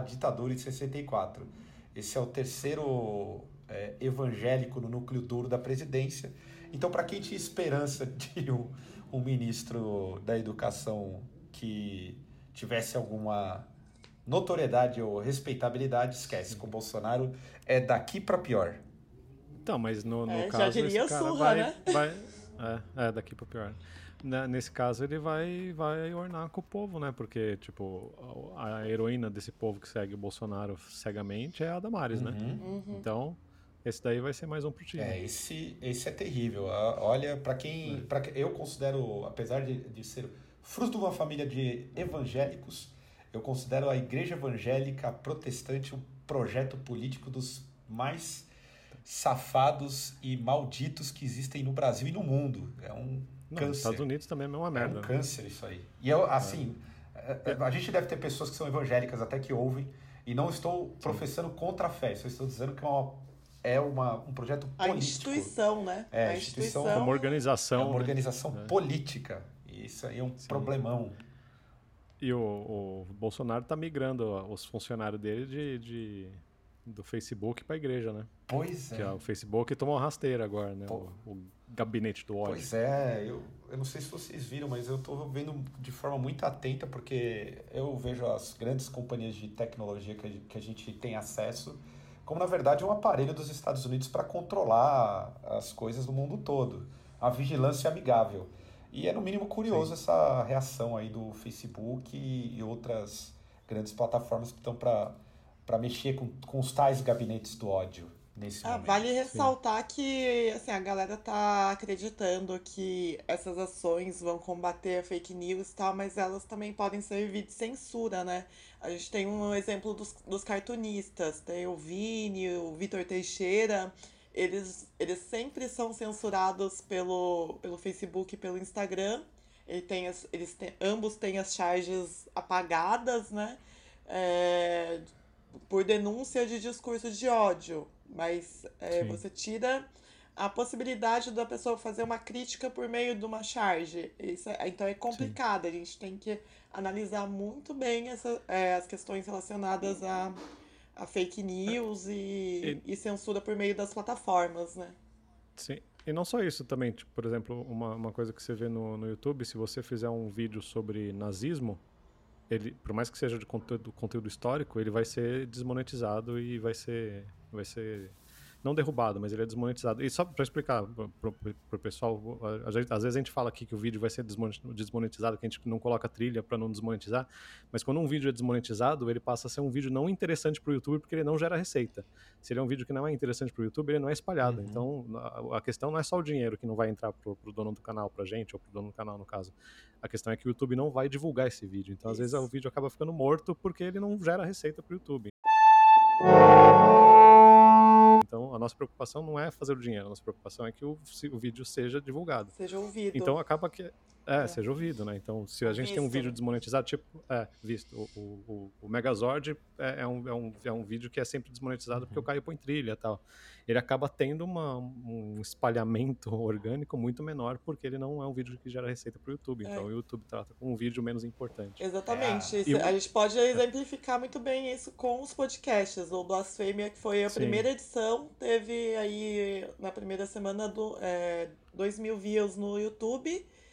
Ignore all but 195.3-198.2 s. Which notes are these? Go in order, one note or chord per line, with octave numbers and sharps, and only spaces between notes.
A5
G#2 D#3 F#3 A3 F#4
A3